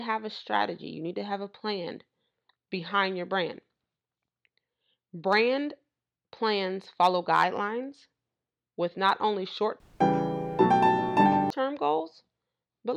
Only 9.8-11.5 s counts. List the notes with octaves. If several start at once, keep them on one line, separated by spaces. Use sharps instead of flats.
C#3 E3 G3 G5
B2 F#3 A3 A5
G5
A5
D3 G3 A5
G5
A5